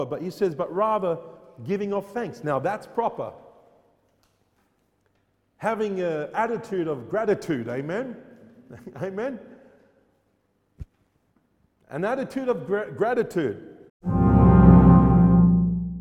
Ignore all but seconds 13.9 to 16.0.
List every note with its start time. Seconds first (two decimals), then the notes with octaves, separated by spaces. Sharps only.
14.06 C2 G2 A#2 F3 F#3 C4